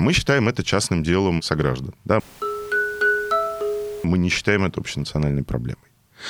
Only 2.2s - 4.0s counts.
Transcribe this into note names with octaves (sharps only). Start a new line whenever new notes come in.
G#4 E6
G#4 F#6
G#4 F#6
E5 E6
G#4